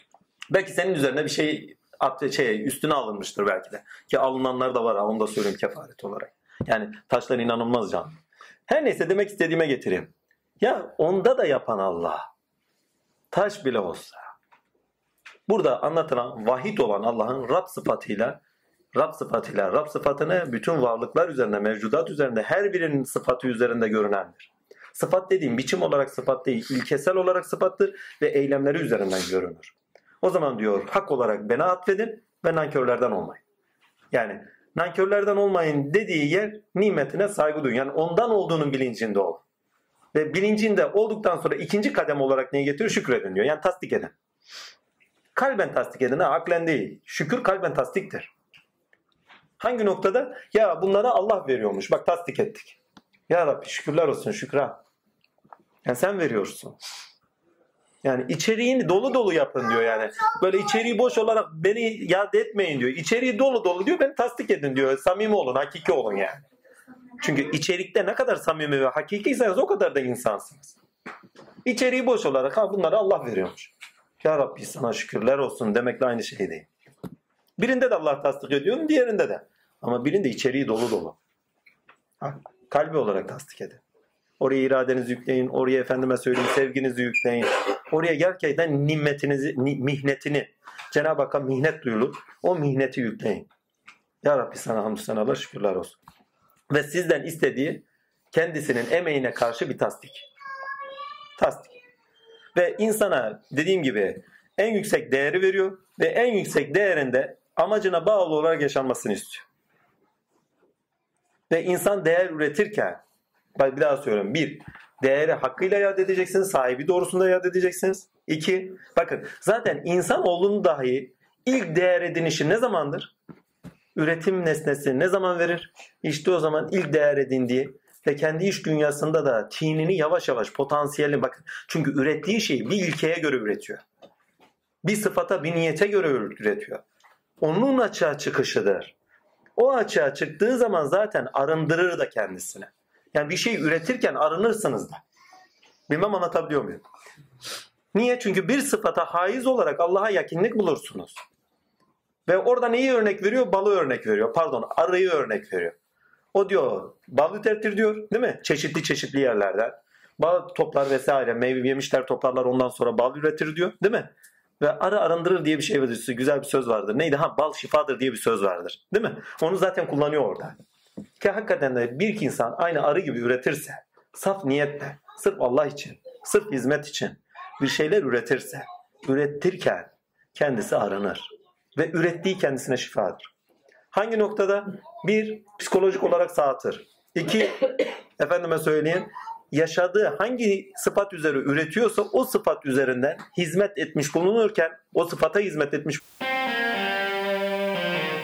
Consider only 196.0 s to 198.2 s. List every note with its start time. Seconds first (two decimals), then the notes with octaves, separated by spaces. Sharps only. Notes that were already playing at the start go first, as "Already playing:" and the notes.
196.22 C4
196.47 A#3
196.73 G3
197.75 F3
197.94 D#3